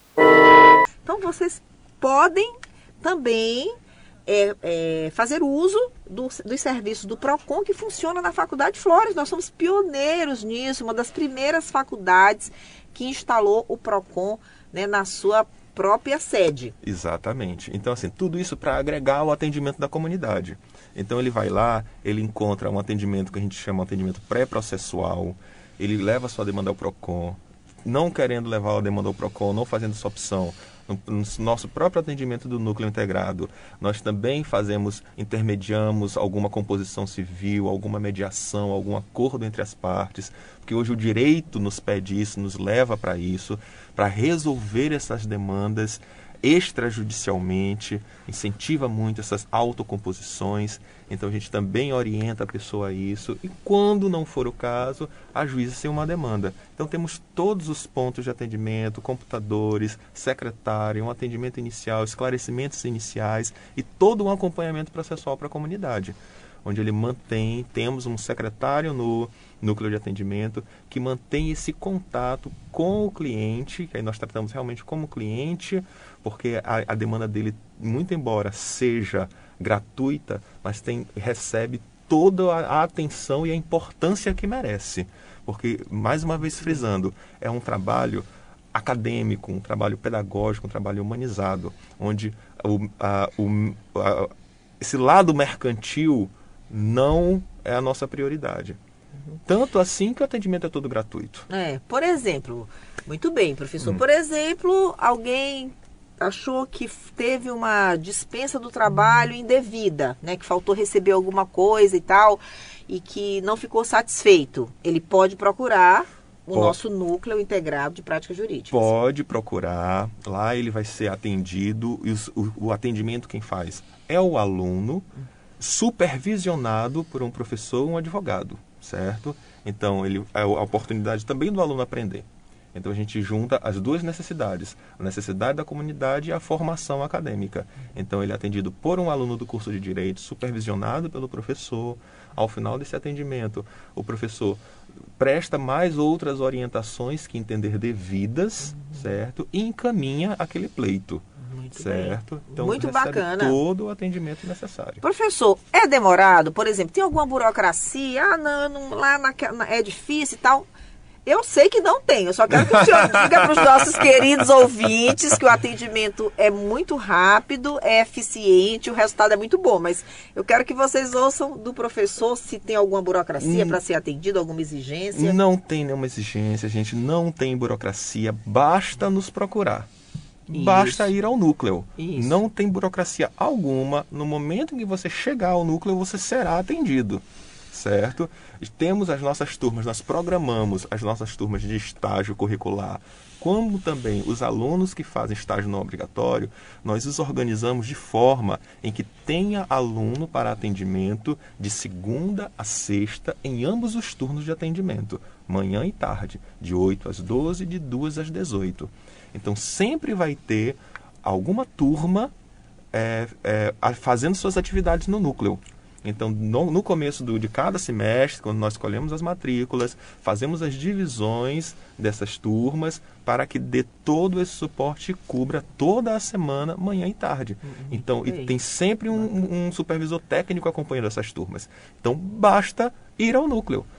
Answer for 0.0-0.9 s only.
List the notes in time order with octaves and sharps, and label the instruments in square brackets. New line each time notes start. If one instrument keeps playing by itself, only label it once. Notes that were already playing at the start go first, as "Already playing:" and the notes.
[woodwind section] C2 D#3 A4 B5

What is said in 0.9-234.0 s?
Então, vocês podem também é, é, fazer uso do, dos serviços do PROCON que funciona na Faculdade Flores. Nós somos pioneiros nisso, uma das primeiras faculdades que instalou o PROCON né, na sua própria sede. Exatamente. Então, assim, tudo isso para agregar o atendimento da comunidade. Então, ele vai lá, ele encontra um atendimento que a gente chama de atendimento pré-processual, ele leva sua demanda ao PROCON, não querendo levar a demanda ao PROCON, não fazendo essa opção, no, nosso próprio atendimento do núcleo integrado, nós também fazemos, intermediamos alguma composição civil, alguma mediação, algum acordo entre as partes, porque hoje o direito nos pede isso, nos leva para isso, para resolver essas demandas extrajudicialmente, incentiva muito essas autocomposições, então a gente também orienta a pessoa a isso, e quando não for o caso, ajuiza-se uma demanda. Então temos todos os pontos de atendimento, computadores, secretário, um atendimento inicial, esclarecimentos iniciais e todo um acompanhamento processual para a comunidade onde ele mantém, temos um secretário no núcleo de atendimento que mantém esse contato com o cliente, que aí nós tratamos realmente como cliente, porque a, a demanda dele, muito embora seja gratuita, mas tem, recebe toda a atenção e a importância que merece. Porque, mais uma vez frisando, é um trabalho acadêmico, um trabalho pedagógico, um trabalho humanizado, onde o, a, o, a, esse lado mercantil não é a nossa prioridade. Tanto assim que o atendimento é todo gratuito. É, por exemplo, muito bem, professor. Hum. Por exemplo, alguém achou que teve uma dispensa do trabalho indevida, né, que faltou receber alguma coisa e tal, e que não ficou satisfeito. Ele pode procurar o pode, nosso núcleo integrado de práticas jurídicas. Pode procurar, lá ele vai ser atendido e o, o atendimento quem faz é o aluno. Hum supervisionado por um professor ou um advogado, certo? Então, ele, é a oportunidade também do aluno aprender. Então, a gente junta as duas necessidades, a necessidade da comunidade e a formação acadêmica. Então, ele é atendido por um aluno do curso de Direito, supervisionado pelo professor. Ao final desse atendimento, o professor presta mais outras orientações que entender devidas, certo? E encaminha aquele pleito. Muito certo. Bem. Então, Muito bacana. todo o atendimento necessário. Professor, é demorado? Por exemplo, tem alguma burocracia? Ah, não, não lá na, na, é difícil e tal. Eu sei que não tem. Eu só quero que o senhor diga para os nossos queridos ouvintes que o atendimento é muito rápido, é eficiente, o resultado é muito bom. Mas eu quero que vocês ouçam do professor se tem alguma burocracia hum, para ser atendido, alguma exigência. Não tem nenhuma exigência, gente. Não tem burocracia. Basta nos procurar. Isso. Basta ir ao núcleo. Isso. Não tem burocracia alguma. No momento em que você chegar ao núcleo, você será atendido certo? Temos as nossas turmas, nós programamos as nossas turmas de estágio curricular, como também os alunos que fazem estágio não obrigatório, nós os organizamos de forma em que tenha aluno para atendimento de segunda a sexta em ambos os turnos de atendimento, manhã e tarde, de 8 às 12 de 2 às 18. Então sempre vai ter alguma turma é, é, fazendo suas atividades no núcleo. Então, no, no começo do, de cada semestre, quando nós escolhemos as matrículas, fazemos as divisões dessas turmas para que dê todo esse suporte e cubra toda a semana, manhã e tarde. Uhum. Então, e tem sempre um, um supervisor técnico acompanhando essas turmas. Então, basta ir ao núcleo.